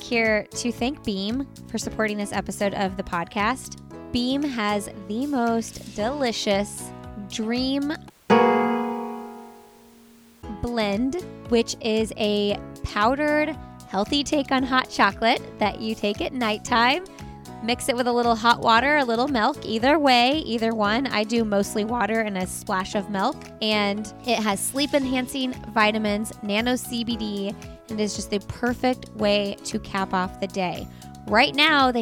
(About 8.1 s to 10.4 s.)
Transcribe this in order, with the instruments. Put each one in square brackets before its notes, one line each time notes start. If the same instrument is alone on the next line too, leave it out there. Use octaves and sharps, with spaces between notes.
[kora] A#3 F#4 G#4 B4